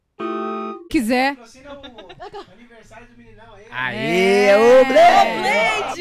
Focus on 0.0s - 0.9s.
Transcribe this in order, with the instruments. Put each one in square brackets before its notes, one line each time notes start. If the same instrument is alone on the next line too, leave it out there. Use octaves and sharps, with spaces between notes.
[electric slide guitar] A3 [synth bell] E4 F4 [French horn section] G4 [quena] D#6